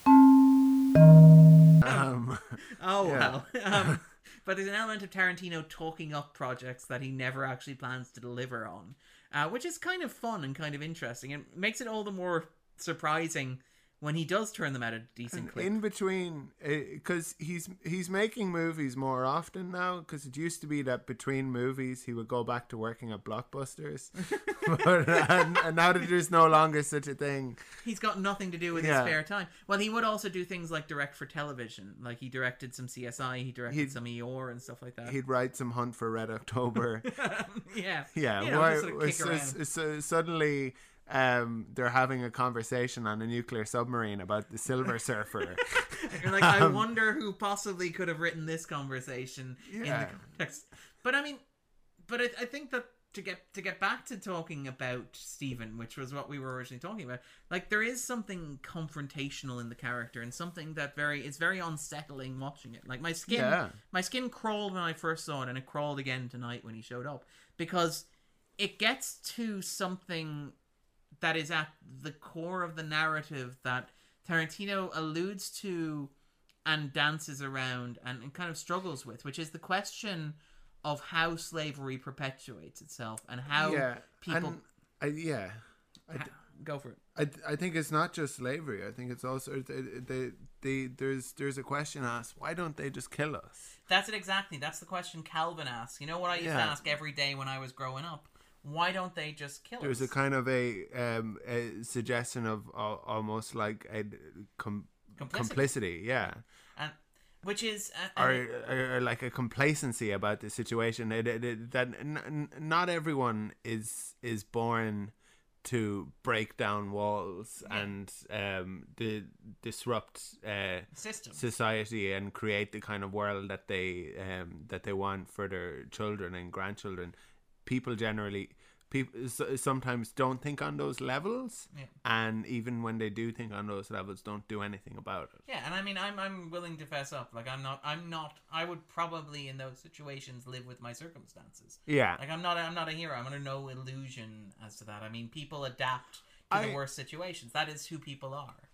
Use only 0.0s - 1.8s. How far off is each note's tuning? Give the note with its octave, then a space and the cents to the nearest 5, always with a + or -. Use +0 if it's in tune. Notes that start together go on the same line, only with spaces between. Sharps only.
C4 +40 A5 -15
D#3 +40 D#5 +0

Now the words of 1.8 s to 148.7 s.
Um, Oh Yeah. well. Um, but there's an element of Tarantino talking up projects that he never actually plans to deliver on, uh, which is kind of fun and kind of interesting. and makes it all the more surprising when he does turn them at a decent clip. in between because he's he's making movies more often now because it used to be that between movies he would go back to working at blockbusters but and, and now that there's no longer such a thing He's got nothing to do with Yeah. his spare time. Well, he would also do things like direct for television. Like he directed some CSI, he directed He'd- some ER and stuff like that. he'd write some hunt for red october yeah. yeah You know, why sort of it's- around. uh, suddenly um, they're having a conversation on a nuclear submarine about the silver surfer You're like, I wonder who possibly could have written this conversation in the context. But I mean, but I, I think that to get to get back to talking about Stephen, which was what we were originally talking about, like there is something confrontational in the character and something that very it's very unsettling watching it. Like my skin, Yeah. my skin crawled when I first saw it, and it crawled again tonight when he showed up because it gets to something that is at the core of the narrative that Tarantino alludes to and dances around and, and kind of struggles with, which is the question of how slavery perpetuates itself and how yeah people and I, yeah I, go for it. I, I think it's not just slavery. I think it's also they, they, they, there's there's a question asked. Why don't they just kill us? That's it exactly. That's the question Calvin asks. You know what I used to ask every day when I was growing up? Why don't they just kill There's us? a kind of a, um, a suggestion of al- almost like a com- Complicity. complicity. Yeah, And which is uh, or, or, or like a complacency about the situation it, it, it- that n- not everyone is is born to break down walls and um di- disrupt uh system. society and create the kind of world that they um that they want for their children and grandchildren people generally people sometimes don't think on those levels Yeah. and even when they do think on those levels don't do anything about it Yeah, and I mean, I'm I'm willing to fess up. Like, I'm not I'm not. I would probably in those situations live with my circumstances. yeah Like, I'm not I'm not a hero. I'm under no illusion as to that. I mean, people adapt to I- the worst situations. That is who people are.